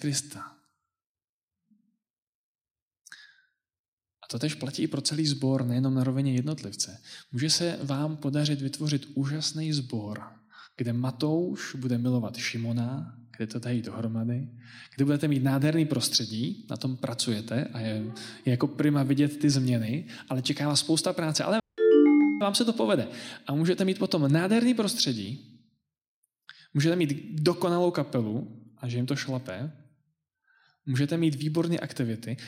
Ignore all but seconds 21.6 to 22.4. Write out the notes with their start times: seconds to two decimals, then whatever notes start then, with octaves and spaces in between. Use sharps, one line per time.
21.78 F4 A4
21.91 D4
22.06 G#3
22.21 G#3